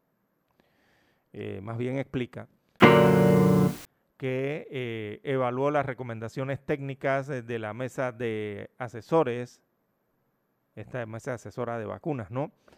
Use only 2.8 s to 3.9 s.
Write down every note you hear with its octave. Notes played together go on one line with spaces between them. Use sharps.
F#2 A#2 D3 F#3 A#3 D4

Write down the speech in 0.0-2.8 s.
eh, más bien explica,